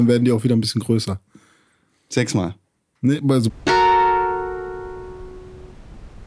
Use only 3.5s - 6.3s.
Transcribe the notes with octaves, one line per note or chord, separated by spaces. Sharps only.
F#4 A4 A#4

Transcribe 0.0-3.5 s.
dann werden die auch wieder ein bisschen größer. Sechsmal. Nee, also